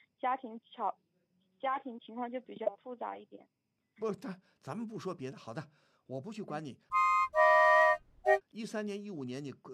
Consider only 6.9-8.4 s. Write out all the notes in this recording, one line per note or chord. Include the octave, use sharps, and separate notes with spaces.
C6 D#6
D#5 F5 B5 D6
G4 D#5 F#5 G5